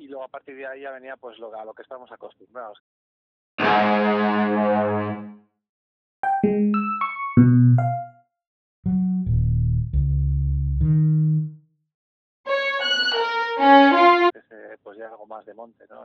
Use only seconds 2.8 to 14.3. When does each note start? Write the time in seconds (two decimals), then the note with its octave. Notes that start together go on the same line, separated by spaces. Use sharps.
3.60 B1 G#2
6.23 G5
6.43 G#3
6.74 E6
7.01 C#6
7.37 B2
7.78 F5
8.86 F#3
9.26 D#1
9.93 C#2
10.81 D#3
12.50 C#5
12.84 F#6
13.18 A#4
13.60 C#4
13.97 F4